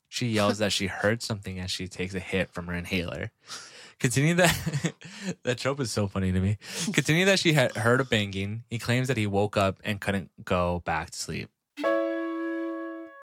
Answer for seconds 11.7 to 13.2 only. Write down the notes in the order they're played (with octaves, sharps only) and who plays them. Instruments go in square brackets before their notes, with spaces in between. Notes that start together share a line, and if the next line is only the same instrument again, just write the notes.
[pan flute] D4
[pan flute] E4 [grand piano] C#5 E5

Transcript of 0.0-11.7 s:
She yells that she heard something as she takes a hit from her inhaler. Continuing that that trope is so funny to me. Continuing that she had heard a banging. He claims that he woke up and couldn't go back to sleep,